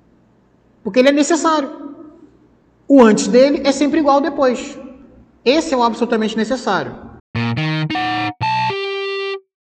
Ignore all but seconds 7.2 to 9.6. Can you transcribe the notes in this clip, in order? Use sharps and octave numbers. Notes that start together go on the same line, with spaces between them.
A#2
D#3
D#4 F#5
B1 A5
G4